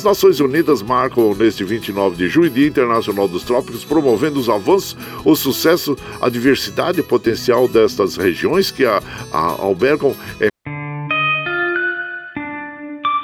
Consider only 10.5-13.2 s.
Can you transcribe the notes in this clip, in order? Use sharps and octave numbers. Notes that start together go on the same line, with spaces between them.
D3
D#5
F4
F#6
D4
D6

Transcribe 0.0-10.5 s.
Nações Unidas marcam neste 29 de julho, Dia Internacional dos Trópicos, promovendo os avanços, o sucesso, a diversidade potencial destas regiões que a, a, albergam é,